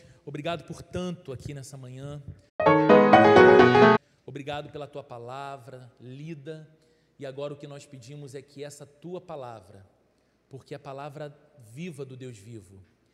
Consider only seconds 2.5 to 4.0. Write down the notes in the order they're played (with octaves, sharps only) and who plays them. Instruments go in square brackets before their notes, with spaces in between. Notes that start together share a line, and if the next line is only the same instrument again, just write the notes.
[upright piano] D#5
D#3 A4 C#5
G#3 B3 B4 D#5
A2 D#5 F#5
G#4
F#3 B3 F#4
G#4
B2 F#4
G#4
A3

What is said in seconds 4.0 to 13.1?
obrigado pela tua palavra lida, e agora o que nós pedimos é que essa tua palavra, porque a palavra viva do Deus vivo,